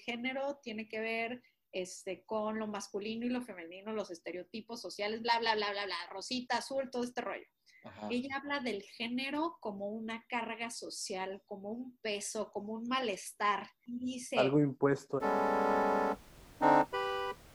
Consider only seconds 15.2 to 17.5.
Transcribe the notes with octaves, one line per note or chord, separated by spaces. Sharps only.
G3 G#3 B3 C#4 A4
D3 C4 D4 D#4
G4 B4 B5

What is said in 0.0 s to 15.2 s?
género tiene que ver este, con lo masculino y lo femenino, los estereotipos sociales, bla, bla, bla, bla, bla, rosita, azul, todo este rollo. Ella habla del género como una carga social, como un peso, como un malestar. dice, Algo impuesto